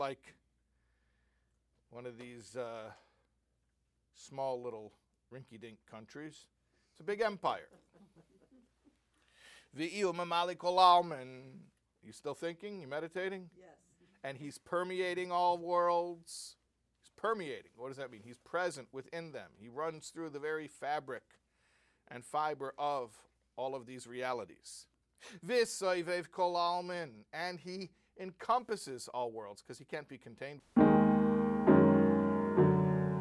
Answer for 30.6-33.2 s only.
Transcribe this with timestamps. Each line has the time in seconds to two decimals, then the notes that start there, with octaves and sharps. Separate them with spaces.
30.76 D#2 D#3 G#3
31.67 F#2 D#3 G#3 C#4
32.57 F#2 D3 F#3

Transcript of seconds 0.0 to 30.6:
like one of these uh, small little rinky-dink countries. It's a big empire. Kolalman. You still thinking? You meditating? Yes. And he's permeating all worlds. He's permeating. What does that mean? He's present within them. He runs through the very fabric and fiber of all of these realities. V'soivev kolalman. And he encompasses all worlds because he can't be contained